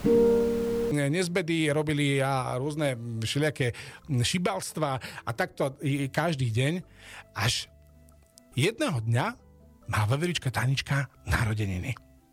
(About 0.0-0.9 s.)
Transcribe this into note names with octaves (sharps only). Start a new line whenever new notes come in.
G3 A#3 D4 A#4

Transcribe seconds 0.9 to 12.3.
nezbedy robili a rôzne všelijaké šibalstva a takto každý deň, až jedného dňa má veverička Tanička narodeniny.